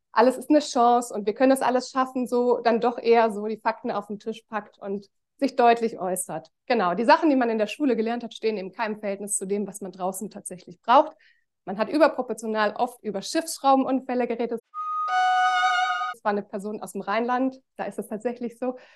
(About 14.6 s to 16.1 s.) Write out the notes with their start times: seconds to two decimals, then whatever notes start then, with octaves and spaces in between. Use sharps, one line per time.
14.74 D#6
15.10 F#5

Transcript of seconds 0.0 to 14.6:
alles ist eine Chance und wir können das alles schaffen, so dann doch eher so die Fakten auf den Tisch packt und sich deutlich äußert. Genau, die Sachen, die man in der Schule gelernt hat, stehen in keinem Verhältnis zu dem, was man draußen tatsächlich braucht. Man hat überproportional oft über Schiffsschraubenunfälle geredet.